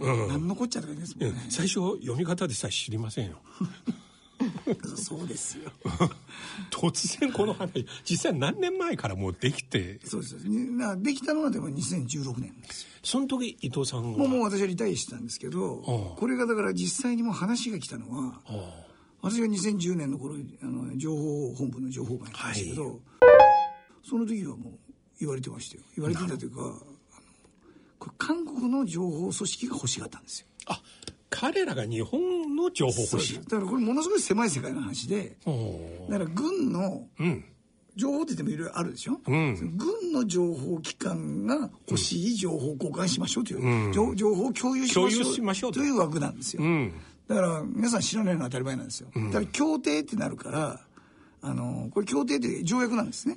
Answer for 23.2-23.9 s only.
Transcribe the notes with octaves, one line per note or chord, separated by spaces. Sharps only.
B4
D5
C5
G#5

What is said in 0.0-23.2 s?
うん、何のこっちゃとかですもんね。最初、読み方でさえ知りませんよ。そうですよ。突然この話、実際何年前からもうできて。そうです。できたのはでも2016年ですその時伊藤さんはもうもう私はリタイアしてたんですけど、これがだから実際にもう話が来たのは、私が2010年の頃あの情報本部の情報官やってましたけど、はい、